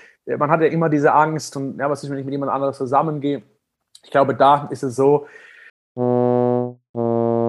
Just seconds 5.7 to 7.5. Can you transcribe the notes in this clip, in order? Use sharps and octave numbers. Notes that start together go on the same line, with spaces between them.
B2
A#2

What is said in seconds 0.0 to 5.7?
man hat ja immer diese Angst und ja, was ist, wenn ich mit jemand anderes zusammengehe? Ich glaube, da ist es so,